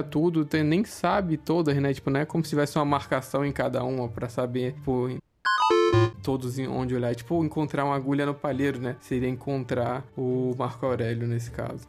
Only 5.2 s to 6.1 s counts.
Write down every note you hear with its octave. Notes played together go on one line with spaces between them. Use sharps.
C6 F#6 G#6
A5 B5 D#6
F4 A4
A2 F4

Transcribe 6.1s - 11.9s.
todos onde olhar. Tipo, encontrar uma agulha no palheiro, né? Seria encontrar o o Marco Aurélio nesse caso.